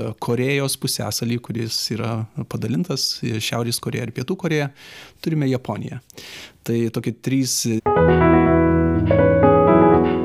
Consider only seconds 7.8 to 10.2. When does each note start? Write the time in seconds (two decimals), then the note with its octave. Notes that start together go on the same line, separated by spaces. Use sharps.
7.86 G#4
7.96 E2 B4
8.08 F#4
8.20 B3 E4
8.33 F#4
8.45 E2 E4
8.69 E2
8.94 G#2
9.11 C#5
9.19 C#4 B4
9.43 C#4 G#4
9.67 F#3 E4
9.82 G#4
9.92 B3 F#4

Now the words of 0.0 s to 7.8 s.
Korejos pusęsalį, kuris yra padalintas Šiaurės Koreja ir Pietų Koreja turime Japoniją. Tai tokie trys